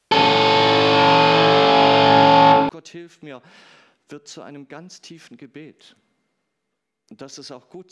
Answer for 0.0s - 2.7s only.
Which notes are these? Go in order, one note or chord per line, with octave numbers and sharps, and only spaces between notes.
C#4 A4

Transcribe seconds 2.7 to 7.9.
Gott, hilf mir, wird zu einem ganz tiefen Gebet. Und das ist auch gut